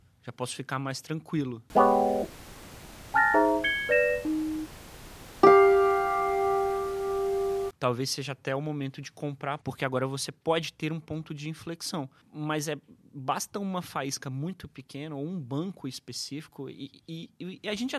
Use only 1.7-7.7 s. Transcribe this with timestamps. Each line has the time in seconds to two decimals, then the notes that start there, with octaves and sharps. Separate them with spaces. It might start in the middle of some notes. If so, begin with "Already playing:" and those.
1.75 G#3 B3 G4 C#5
3.14 G#5 A5 F6 F#6 A6 A#6
3.34 D#4 G#4 C5 E5 A#5
3.64 G#6 C#7 G7
3.89 B4 D5 A#6 E7
4.25 D#4
5.43 G4 F5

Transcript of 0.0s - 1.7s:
já posso ficar mais tranquilo.